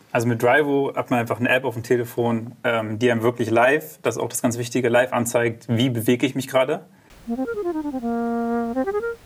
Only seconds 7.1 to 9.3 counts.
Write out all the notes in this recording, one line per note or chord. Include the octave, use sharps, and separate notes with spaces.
A#3
C4
A#4
G#4
F4
D#4
D4
C4
A#3
C4
G4
G#4
A#4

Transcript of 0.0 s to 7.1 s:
Also mit Drivo hat man einfach eine App auf dem Telefon, ähm, die einem wirklich live, das ist auch das ganz Wichtige, live anzeigt, wie bewege ich mich gerade